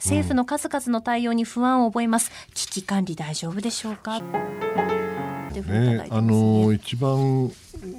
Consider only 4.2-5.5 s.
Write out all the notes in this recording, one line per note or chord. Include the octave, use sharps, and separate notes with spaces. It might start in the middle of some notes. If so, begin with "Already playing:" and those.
Already playing: C#3 F3
G1 G#4
A4
F#2 G#4
A4
C#3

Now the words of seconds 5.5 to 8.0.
というふうにいただいてます、ね、あの一番